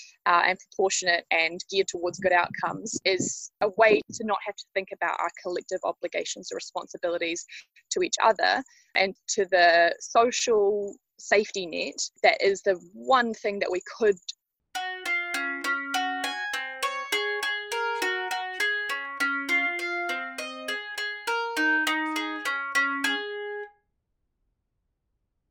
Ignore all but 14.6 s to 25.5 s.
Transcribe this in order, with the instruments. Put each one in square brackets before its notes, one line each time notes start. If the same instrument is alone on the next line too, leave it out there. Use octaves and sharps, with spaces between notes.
[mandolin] F#4
F4
C#4
C#4
F#4
G#5
C4
C#5
G#4
G#4
A#4
F#4
F#4
G#4
C#4
C#4
F4
F5
C4
D#5
G#4
G#4
A#4
D#4
D#4
G#4
C#4
C#4
G#4